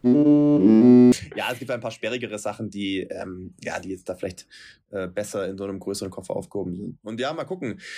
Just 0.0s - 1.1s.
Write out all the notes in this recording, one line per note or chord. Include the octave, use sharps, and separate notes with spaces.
B2
D3
D3
F#2
A2
B2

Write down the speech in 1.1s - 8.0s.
ja, es gibt ein paar sperrigere Sachen, die ähm, ja, die jetzt da vielleicht äh, besser in so einem größeren Koffer aufgehoben sind. Und ja, mal gucken.